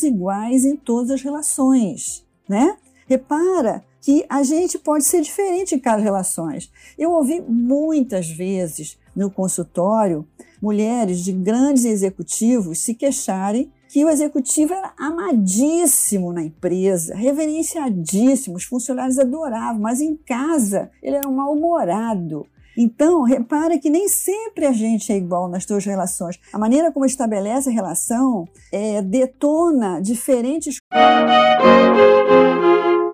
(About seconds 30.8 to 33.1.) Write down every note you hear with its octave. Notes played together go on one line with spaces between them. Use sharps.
D#3 A#3 C#4 D#5 F#5
D#5 F#5
F#3 A#3 C#4 C5 D#5
G#4 C5
F3 C4 G#4 C5
F4 G#4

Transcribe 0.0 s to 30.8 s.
iguais em todas as relações, né? Repara que a gente pode ser diferente em cada relações. Eu ouvi muitas vezes no consultório mulheres de grandes executivos se queixarem que o executivo era amadíssimo na empresa, reverenciadíssimo, os funcionários adoravam, mas em casa ele era um mal-humorado, então, repara que nem sempre a gente é igual nas suas relações. A maneira como estabelece a relação é, detona diferentes